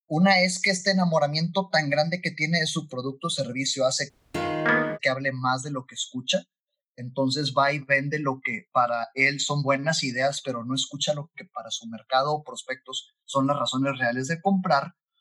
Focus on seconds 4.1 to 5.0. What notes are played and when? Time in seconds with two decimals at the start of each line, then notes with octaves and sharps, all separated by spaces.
4.34 D#3 G#3 F4 B4
4.66 A#3 B3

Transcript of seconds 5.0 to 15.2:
que hable más de lo que escucha. Entonces va y vende lo que para él son buenas ideas, pero no escucha lo que para su mercado o prospectos son las razones reales de comprar.